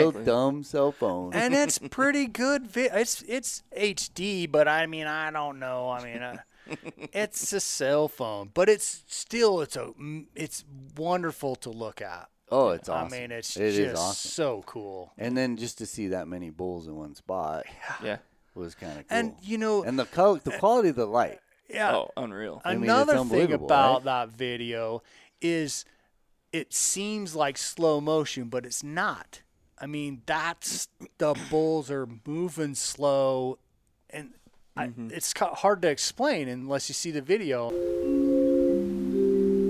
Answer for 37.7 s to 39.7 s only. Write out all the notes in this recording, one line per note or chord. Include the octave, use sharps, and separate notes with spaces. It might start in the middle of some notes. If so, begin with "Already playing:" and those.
Already playing: F4 C5
G#4
C#4
C5
F4
G3
C4
G4
G3